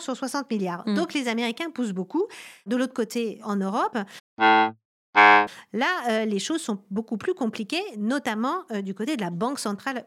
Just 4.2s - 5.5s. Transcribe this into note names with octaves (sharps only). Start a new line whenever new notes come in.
A2
G#2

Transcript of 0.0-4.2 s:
sur 60 milliards. Mm. Donc les Américains poussent beaucoup. De l'autre côté, en Europe,